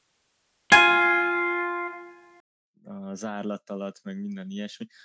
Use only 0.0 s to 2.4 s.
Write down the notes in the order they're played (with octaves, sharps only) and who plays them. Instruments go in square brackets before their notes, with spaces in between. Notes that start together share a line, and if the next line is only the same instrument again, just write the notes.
[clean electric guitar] F4 [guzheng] G#5